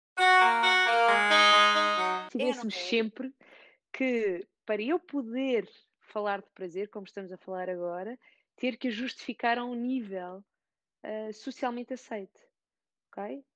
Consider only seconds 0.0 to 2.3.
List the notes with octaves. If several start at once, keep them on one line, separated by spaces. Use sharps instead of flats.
F#4
A#3
F#4
A#3
G#3
D#4
G#3
D#4
F#3